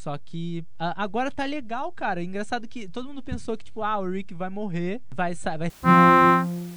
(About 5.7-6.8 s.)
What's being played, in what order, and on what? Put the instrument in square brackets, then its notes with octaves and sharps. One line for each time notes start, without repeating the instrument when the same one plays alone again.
[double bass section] F3 [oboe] C4